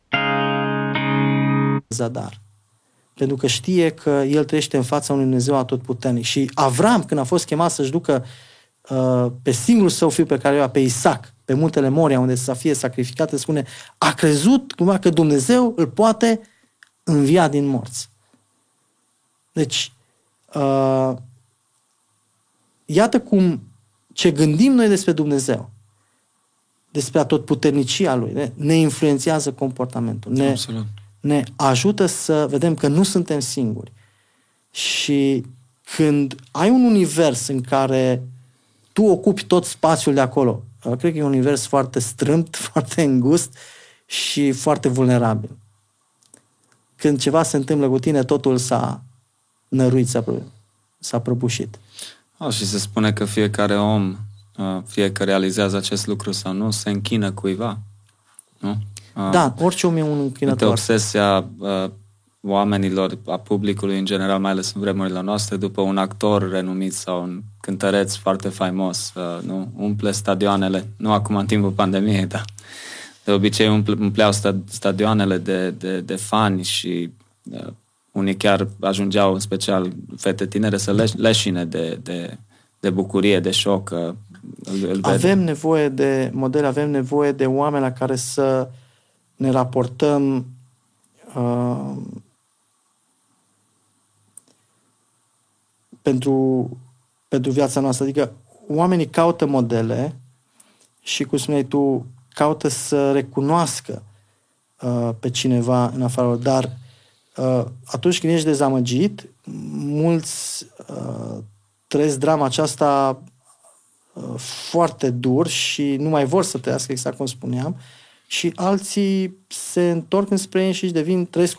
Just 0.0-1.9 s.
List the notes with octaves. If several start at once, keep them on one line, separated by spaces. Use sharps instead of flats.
C#3 G#3 D#4 F5
C#3 G#3 D#4